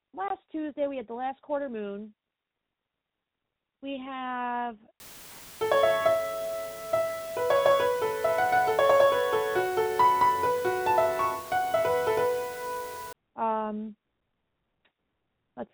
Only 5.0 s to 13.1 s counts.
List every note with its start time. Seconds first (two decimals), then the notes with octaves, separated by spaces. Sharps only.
5.61 A4
5.71 C#5
5.83 E5
6.05 E5
6.93 E5
7.37 B4
7.50 C#5
7.66 C#5
7.80 B4
8.02 A4
8.24 E5
8.38 F#5
8.52 F#5
8.67 A4
8.79 C#5
8.89 C#5
9.00 C#5
9.12 B4
9.33 A4
9.55 F#4
9.77 A4
9.99 B5
10.21 B5
10.43 B4
10.65 F#4
10.86 A5
10.98 E5
11.19 C#6
11.52 F#5
11.74 E5
11.85 B4
12.07 A4
12.17 B4